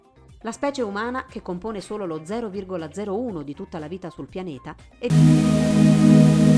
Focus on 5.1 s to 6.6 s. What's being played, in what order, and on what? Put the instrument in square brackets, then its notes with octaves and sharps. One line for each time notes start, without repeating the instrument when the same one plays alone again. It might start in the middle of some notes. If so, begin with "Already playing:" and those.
Already playing: [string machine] D#2 D#3 G#3 B3 D#5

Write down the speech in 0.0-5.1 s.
La specie umana, che compone solo lo 0,01 di tutta la vita sul pianeta, è